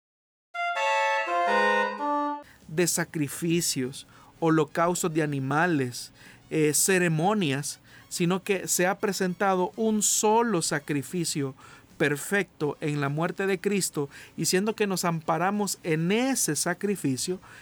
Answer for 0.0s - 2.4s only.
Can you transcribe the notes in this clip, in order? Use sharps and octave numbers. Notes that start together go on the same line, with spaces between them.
F5
C#5 E5 A5
F4 C5
G#3 B4 C5 A#5
D4